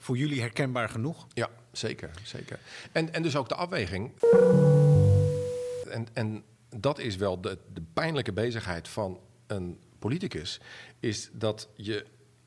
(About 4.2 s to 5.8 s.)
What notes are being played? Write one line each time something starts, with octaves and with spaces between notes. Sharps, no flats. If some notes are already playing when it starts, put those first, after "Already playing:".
A#4
F#3 B4
D3
D3
G2